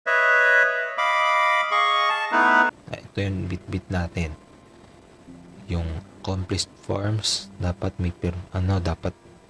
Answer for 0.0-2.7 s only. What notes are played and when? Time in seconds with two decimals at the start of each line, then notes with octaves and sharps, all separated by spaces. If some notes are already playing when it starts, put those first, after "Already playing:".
0.06 B4 C#5 D#5 E5
0.98 D#5 F5 B5 D6
1.71 G#4 D#5 F5 C#6
2.09 A5
2.32 A3 B3 D#4 E4 B4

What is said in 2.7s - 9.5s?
ito yung bit-bit natin, yung complete forms, dapat may pirma, ano, dapat